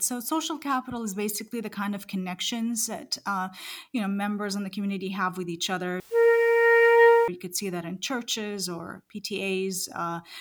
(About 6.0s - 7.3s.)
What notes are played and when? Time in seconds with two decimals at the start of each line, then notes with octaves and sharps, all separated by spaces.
6.12 A#4